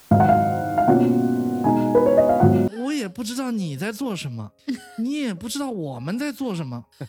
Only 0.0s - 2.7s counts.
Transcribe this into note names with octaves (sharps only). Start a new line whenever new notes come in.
G#2 D#3 F#3 F5
F#5
F5
F5
B2 A#3 C#4 F4 F#5
B2 G#3 D#4 G#5
B4
C#5
D#5
F5
G#2 F#3 B3 F4 F#5